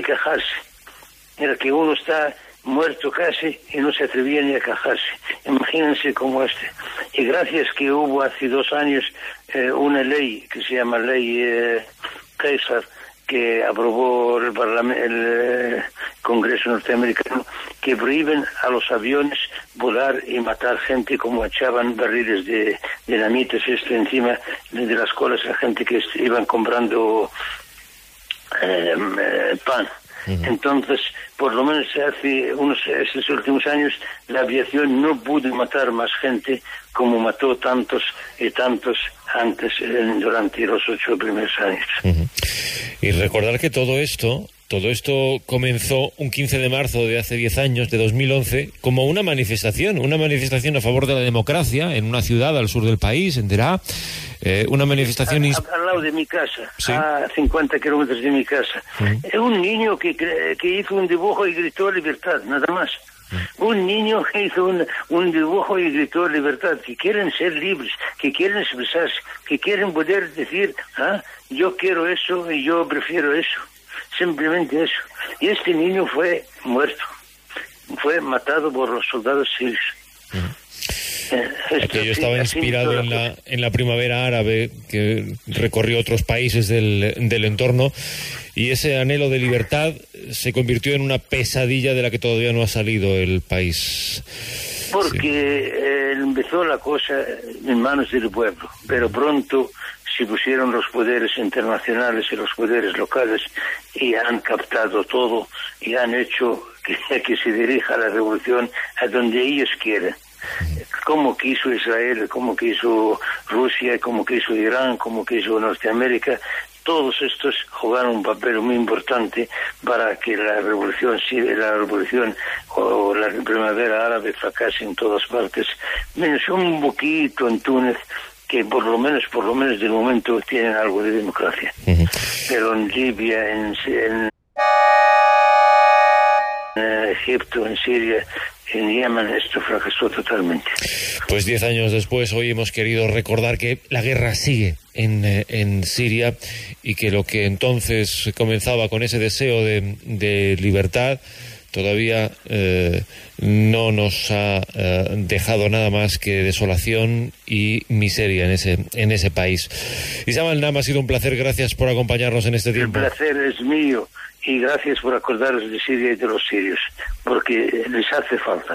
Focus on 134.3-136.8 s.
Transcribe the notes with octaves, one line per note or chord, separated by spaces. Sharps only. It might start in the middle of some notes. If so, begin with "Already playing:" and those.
D5 D#5 F#5 G#5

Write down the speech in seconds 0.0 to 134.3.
quejarse. Era que uno está muerto casi y no se atrevía ni a quejarse. Imagínense como este. Y gracias que hubo hace dos años eh, una ley que se llama Ley eh, que aprobó el, el eh, Congreso norteamericano, que prohíben a los aviones volar y matar gente como echaban barriles de dinamitas esto encima de las colas a gente que iban comprando eh, Entonces, por lo menos hace unos estos últimos años, la aviación no pudo matar más gente como mató tantos y tantos antes durante los ocho primeros años. Y recordar que todo esto todo esto comenzó un 15 de marzo de hace 10 años, de 2011, como una manifestación, una manifestación a favor de la democracia en una ciudad al sur del país, en Derá, eh, una manifestación... Al, lado de mi casa, a 50 kilómetros de mi casa. Un niño que, que hizo un dibujo y gritó libertad, nada más. Un niño hizo un, un dibujo y gritó libertad, que quieren ser libres, que quieren expresarse, que quieren poder decir, ah, yo quiero eso y yo prefiero eso. Simplemente eso. Y este niño fue muerto, fue matado por los soldados sirios. Aquello estaba inspirado en la, en la primavera árabe que recorrió otros países del, del entorno y ese anhelo de libertad se convirtió en una pesadilla de la que todavía no ha salido el país. Porque eh, empezó la cosa en manos del pueblo, pero pronto se pusieron los poderes internacionales y los poderes locales y han captado todo y han hecho que, se dirija la revolución a donde ellos quieren. Como quiso Israel, como quiso Rusia, como quiso Irán, como quiso Norteamérica, todos estos jugaron un papel muy importante para que la revolución la revolución o la primavera árabe fracase en todas partes menos un poquito en Túnez que por lo menos por lo menos de momento tienen algo de democracia pero en Libia en, en